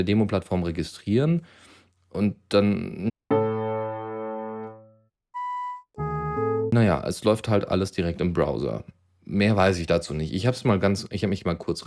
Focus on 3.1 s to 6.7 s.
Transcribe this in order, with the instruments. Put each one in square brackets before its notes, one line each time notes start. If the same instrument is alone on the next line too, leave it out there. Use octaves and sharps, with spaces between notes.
[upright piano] A2 A4
[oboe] B5
[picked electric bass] D2 D#3 [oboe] G#4
[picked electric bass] A2 C4 [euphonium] A4